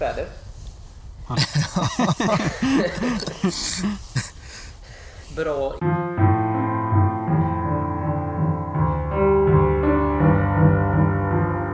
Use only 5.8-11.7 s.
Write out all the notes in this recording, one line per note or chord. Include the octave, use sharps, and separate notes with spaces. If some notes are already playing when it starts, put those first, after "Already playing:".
F3
A2
C4
A2
F2
D3
D3
F2
D2
G3
D2
D4
G1
G1
G1
F3